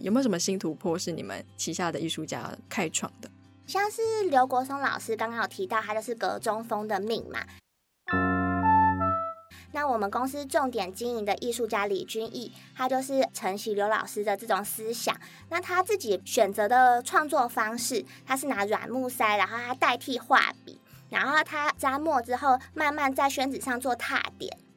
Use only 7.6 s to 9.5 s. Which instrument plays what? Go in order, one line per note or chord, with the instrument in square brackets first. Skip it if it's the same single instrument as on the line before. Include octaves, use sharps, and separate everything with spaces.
[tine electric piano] F#2 E6 A6 [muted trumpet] F4
[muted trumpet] A5
E5